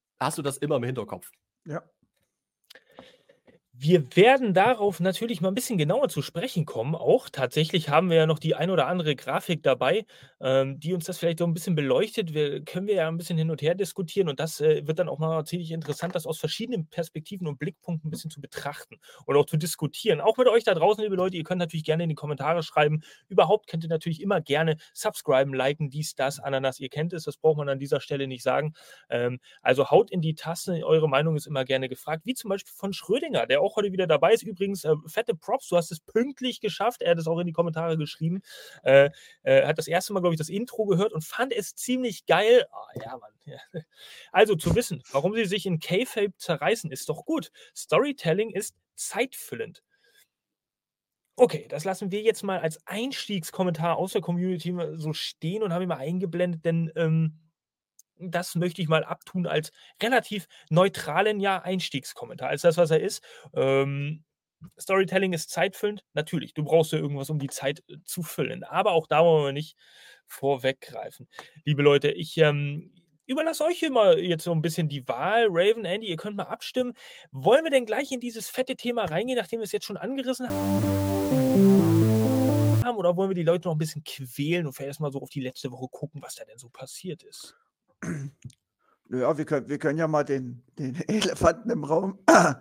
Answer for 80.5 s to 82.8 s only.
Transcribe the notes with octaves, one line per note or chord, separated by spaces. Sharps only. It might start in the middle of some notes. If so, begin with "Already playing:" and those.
Already playing: G2 D4
A2
G2 D4
D3 C4
C3
A2
C3 G3
A2 E3
A3
C4
D4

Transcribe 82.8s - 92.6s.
haben? Oder wollen wir die Leute noch ein bisschen quälen und vielleicht erstmal so auf die letzte Woche gucken, was da denn so passiert ist? Ja, wir können, wir können ja mal den, den Elefanten im Raum